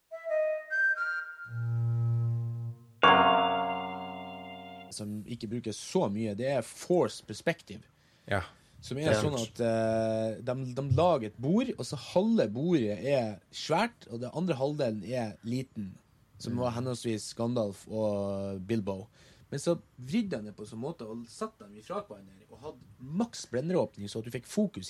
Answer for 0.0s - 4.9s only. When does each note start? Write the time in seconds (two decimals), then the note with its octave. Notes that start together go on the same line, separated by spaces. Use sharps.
0.11 E5
0.29 D#5
0.70 G6
0.96 F6
1.48 A#2
3.03 F#2 C3 C5 F5 C#6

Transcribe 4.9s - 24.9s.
som ikke brukes så mye, det er force perspective. Ja. Som er sånn at uh, de, de lager et bord, og så halve bordet er svært, og den andre halvdelen er liten. Som var henholdsvis Gandalf og Bilbo. Men så vridde han det på en sånn måte og satte dem ifra hverandre og hadde maks blenderåpning, så at du fikk fokus